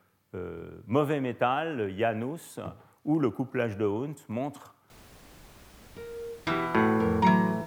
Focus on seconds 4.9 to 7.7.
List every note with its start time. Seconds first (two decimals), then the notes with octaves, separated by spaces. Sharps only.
5.96 A#4
6.47 B2 E3 E4 G4
6.75 A2 F#4 B4 F#5
7.00 F2 A#4
7.22 E3 F#3 A3 A#5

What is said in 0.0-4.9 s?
euh, mauvais métal, Janus, où le couplage de Hund montre